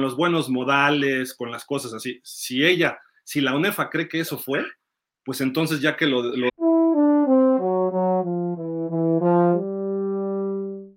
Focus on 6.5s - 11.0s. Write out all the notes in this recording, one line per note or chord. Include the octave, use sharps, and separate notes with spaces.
E4
D4
C4
F#3
F#3
F3
E3
E3
F3
G3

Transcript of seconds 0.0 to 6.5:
los buenos modales, con las cosas así. Si ella, si la UNEFA cree que eso fue, pues entonces ya que lo,